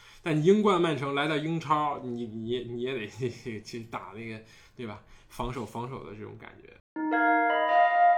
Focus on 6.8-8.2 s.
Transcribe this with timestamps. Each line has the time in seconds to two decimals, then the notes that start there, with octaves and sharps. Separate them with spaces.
6.96 D#4
7.11 A#4 F5 G#6
7.50 D#5 B5
7.69 D#5 F5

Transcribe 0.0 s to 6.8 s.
但英冠曼城来到英超，你你你也得去打那个对吧？防守防守的这种感觉。